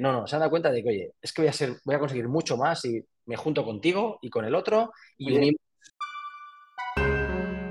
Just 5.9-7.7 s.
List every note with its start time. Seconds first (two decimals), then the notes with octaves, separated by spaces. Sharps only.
6.01 D6 F#6
6.78 F#5 B5
6.97 C#2 G#3 G6 E7
7.28 F#3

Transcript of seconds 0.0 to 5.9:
No, no, se han dado cuenta de que, oye, es que voy a, ser, voy a conseguir mucho más si me junto contigo y con el otro y unimos